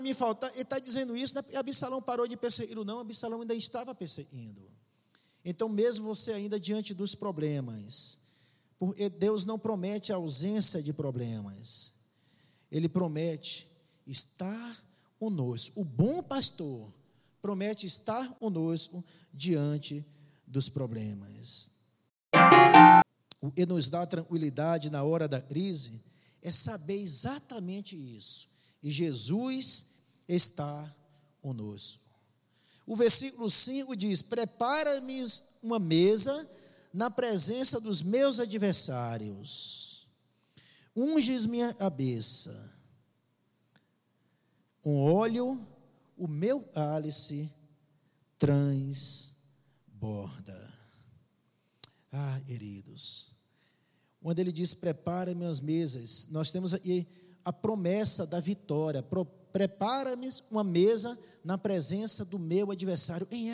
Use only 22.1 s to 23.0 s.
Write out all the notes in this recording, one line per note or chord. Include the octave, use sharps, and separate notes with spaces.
F3 G3 C4 E4 C5 D5
C#3 F4 F#4 G#4
B2 E3 F3 D#4 G5 A5